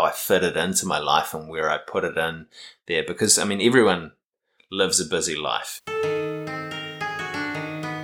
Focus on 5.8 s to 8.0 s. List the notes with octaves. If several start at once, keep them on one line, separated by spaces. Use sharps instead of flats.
A4
D#3
C4
A#4
G#4
F#4
D4
D#3
B3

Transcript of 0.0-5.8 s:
I fit it into my life and where I put it in there. Because I mean, everyone lives a busy life,